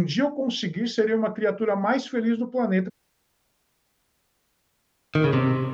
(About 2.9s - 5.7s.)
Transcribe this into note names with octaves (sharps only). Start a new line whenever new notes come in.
D#3
C#3
C3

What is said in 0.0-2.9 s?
dia eu conseguir, serei uma criatura mais feliz do planeta,